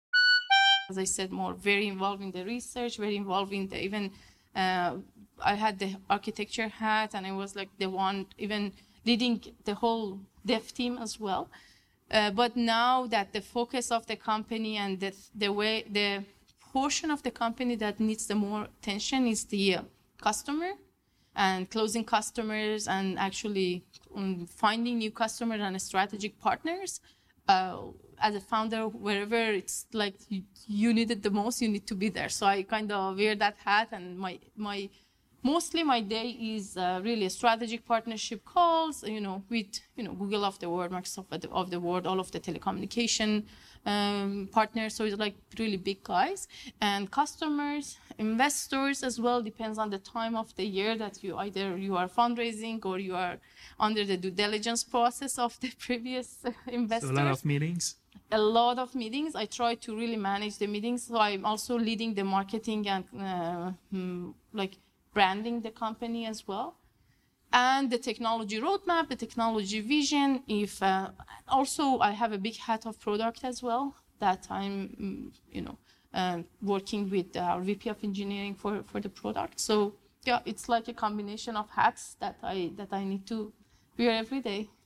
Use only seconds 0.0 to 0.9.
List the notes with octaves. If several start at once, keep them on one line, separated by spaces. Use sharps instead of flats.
F#6
G5